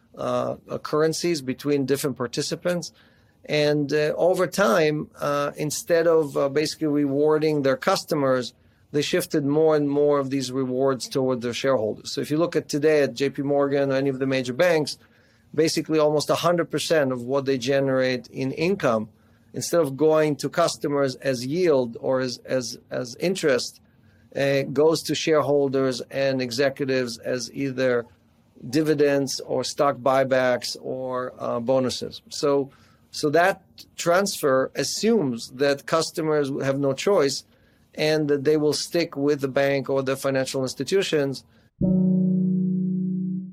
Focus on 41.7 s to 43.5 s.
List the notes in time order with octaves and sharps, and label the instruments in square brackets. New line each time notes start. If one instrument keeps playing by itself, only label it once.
[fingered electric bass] D#3 F#3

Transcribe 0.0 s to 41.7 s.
uh, currencies between different participants. And uh, over time, uh, instead of uh, basically rewarding their customers, they shifted more and more of these rewards toward their shareholders. So if you look at today at JP Morgan or any of the major banks, basically almost 100% of what they generate in income, instead of going to customers as yield or as, as, as interest, uh, goes to shareholders and executives as either dividends or stock buybacks or uh, bonuses. So, so that transfer assumes that customers have no choice and that they will stick with the bank or the financial institutions